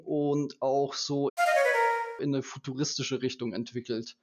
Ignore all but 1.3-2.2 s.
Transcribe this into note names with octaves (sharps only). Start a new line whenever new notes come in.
F5
D#5
C#5
B4
A#4